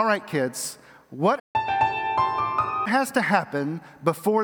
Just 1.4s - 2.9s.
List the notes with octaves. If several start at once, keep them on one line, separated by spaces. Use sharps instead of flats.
A5
G5
A5
C6
D6
D#6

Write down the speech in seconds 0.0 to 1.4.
right, kids, what